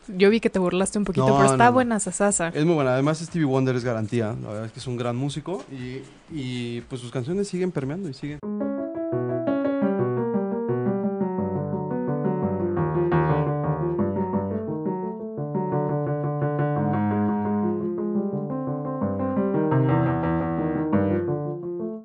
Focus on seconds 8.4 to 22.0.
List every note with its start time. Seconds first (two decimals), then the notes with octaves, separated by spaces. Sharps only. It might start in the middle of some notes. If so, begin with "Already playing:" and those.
8.43 G#3
8.60 C#4
8.78 E4
8.95 E4
9.12 B2
9.29 E4
9.47 C#4
9.65 C#4
9.82 G3
9.99 B2
10.17 A#3
10.34 G3
10.51 A#3
10.68 B2
10.86 G3
11.03 G3
11.21 F#3
11.38 G2
11.55 D3
11.72 F#3
11.90 B3
12.07 D3
12.24 F#3
12.42 G2
12.60 F3
12.77 D#2
12.94 F3
13.12 D#2
13.29 D3
13.46 D3
13.64 D#2
13.81 F3
13.99 G2
14.16 F#3
14.33 G2
14.51 A3
14.68 D#3
14.85 F#3
15.02 A3
15.19 A3
15.37 D3
15.55 F#3
15.72 D3
15.89 D3
16.06 D3
16.23 D3
16.41 D3
16.59 D3
16.76 G#2
16.93 G#2
17.11 G#3
17.28 G#2
17.45 G#3
17.63 F3
17.80 F3
17.98 G#3
18.15 G3
18.32 D3
18.50 C4
18.67 D3
18.85 C4
19.01 G2
19.19 C4
19.36 G3
19.54 D#3
19.71 C3
19.89 E2
20.06 E2
20.23 E2
20.41 E2
20.58 D#3
20.75 D#3
20.93 G2
21.10 F3
21.28 D3
21.45 F3
21.63 F3
21.79 A3